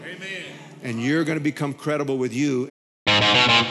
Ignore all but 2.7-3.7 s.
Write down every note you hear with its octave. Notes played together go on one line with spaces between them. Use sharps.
G#2
G#2
B2
A#2